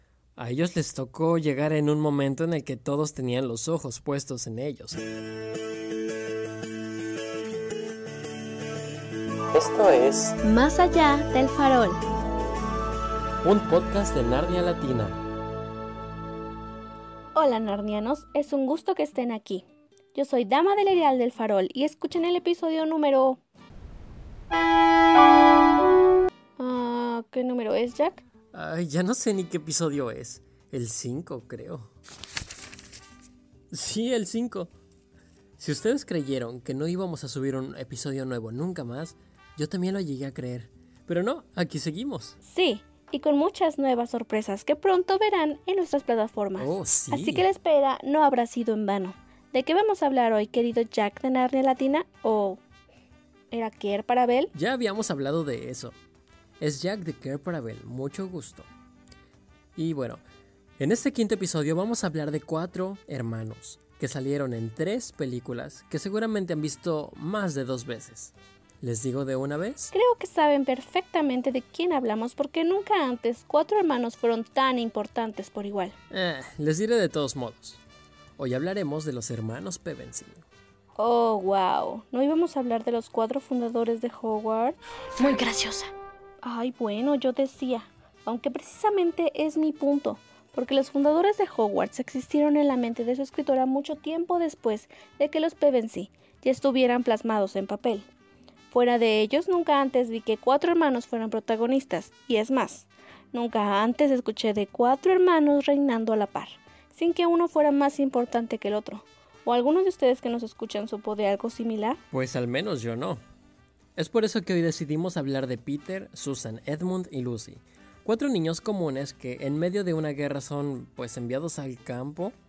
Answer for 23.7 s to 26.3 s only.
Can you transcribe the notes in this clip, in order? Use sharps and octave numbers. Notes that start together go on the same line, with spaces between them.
E4 G#5
D4 F#5 B5 D6
F#4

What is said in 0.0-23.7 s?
a ellos les tocó llegar en un momento en el que todos tenían los ojos puestos en ellos. Esto es Más allá del farol. Un podcast de Narnia Latina. Hola narnianos, es un gusto que estén aquí. Yo soy Dama del Ideal del Farol y escuchen el episodio número...